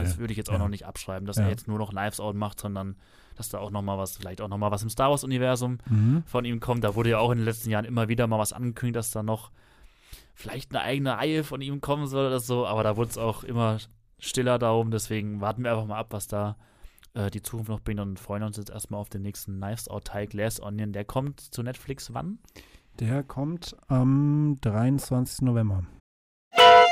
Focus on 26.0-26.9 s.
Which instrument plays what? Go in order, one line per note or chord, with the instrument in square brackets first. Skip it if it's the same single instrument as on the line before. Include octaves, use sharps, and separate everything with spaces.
[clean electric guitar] A4 B5 [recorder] B4 [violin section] F5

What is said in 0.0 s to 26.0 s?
das würde ich jetzt auch Ja. noch nicht abschreiben, dass Ja. er jetzt nur noch Knives Out macht, sondern dass da auch noch mal was, vielleicht auch noch mal was im Star Wars Universum Mhm. von ihm kommt. Da wurde ja auch in den letzten Jahren immer wieder mal was angekündigt, dass da noch vielleicht eine eigene Reihe von ihm kommen soll oder so, aber da wurde es auch immer stiller darum, deswegen warten wir einfach mal ab, was da äh, die Zukunft noch bringt und freuen uns jetzt erstmal auf den nächsten Knives Out Teil Glass Onion. Der kommt zu Netflix wann? Der kommt am 23. November.